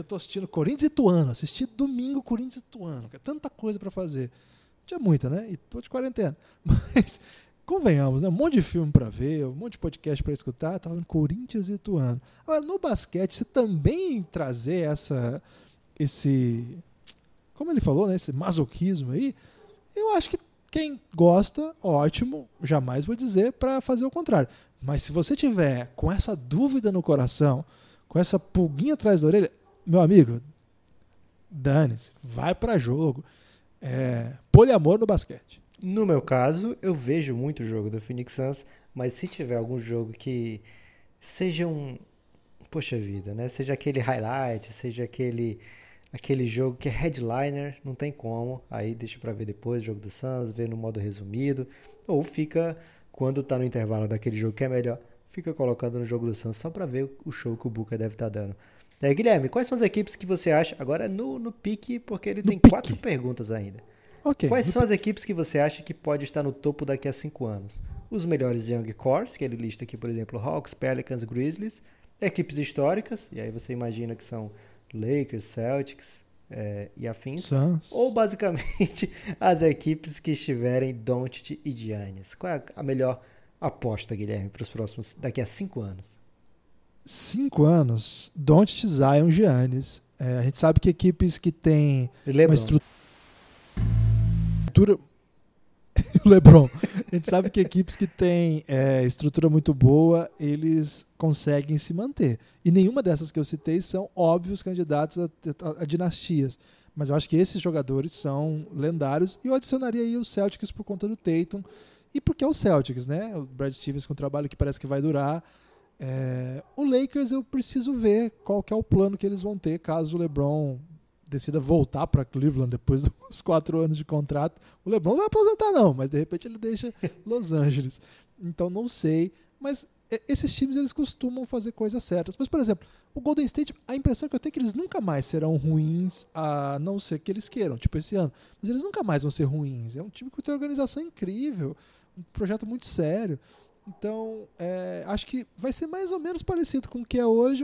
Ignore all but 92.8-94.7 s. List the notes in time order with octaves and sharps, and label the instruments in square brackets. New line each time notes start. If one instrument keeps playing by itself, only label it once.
[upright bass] A1 E3